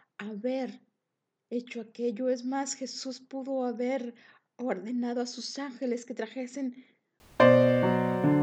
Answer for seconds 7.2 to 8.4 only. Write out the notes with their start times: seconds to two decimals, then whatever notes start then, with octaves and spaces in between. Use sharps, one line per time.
7.40 B2 C5 D5
7.83 F#3
8.24 D3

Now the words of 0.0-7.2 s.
haber hecho aquello, es más, Jesús pudo haber ordenado a sus ángeles que trajesen